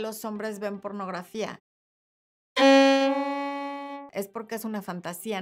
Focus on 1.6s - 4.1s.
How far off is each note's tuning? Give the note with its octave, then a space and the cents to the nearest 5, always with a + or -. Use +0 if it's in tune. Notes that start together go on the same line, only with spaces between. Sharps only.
C#4 -35
C#4 +25